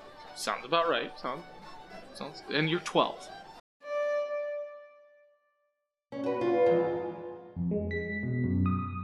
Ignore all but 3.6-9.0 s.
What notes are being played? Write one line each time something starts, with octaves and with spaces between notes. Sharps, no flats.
D5
C#4
F#4 B4
F4
F2 G#2 E3 G#3 A#5
F2
G#3
B6
B2
F#2
D#6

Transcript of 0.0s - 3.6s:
Sounds about right. Sounds sounds. And you're 12.